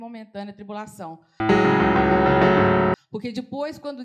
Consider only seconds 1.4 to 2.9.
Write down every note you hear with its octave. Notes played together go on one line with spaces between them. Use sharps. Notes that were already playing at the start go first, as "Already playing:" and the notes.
Already playing: A2
F#3 G#3
C#3
C#2
C#2
F#3
C#3
F#3 A3
G#2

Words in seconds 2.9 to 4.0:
Porque depois, quando